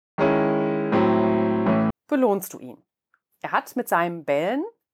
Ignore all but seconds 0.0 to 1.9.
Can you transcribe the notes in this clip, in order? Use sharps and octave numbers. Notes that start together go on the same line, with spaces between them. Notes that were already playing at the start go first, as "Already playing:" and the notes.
D#3 G#3 C#4 E4
A2 F#3 C4 E4
A2 E3 A3 C#4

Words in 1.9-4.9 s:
belohnst du ihn. Er hat mit seinem Bellen